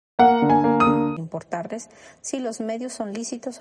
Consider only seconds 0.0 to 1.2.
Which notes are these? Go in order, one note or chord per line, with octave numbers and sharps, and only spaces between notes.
A#3 F#5
D3
G#5
A#3
D#6
D3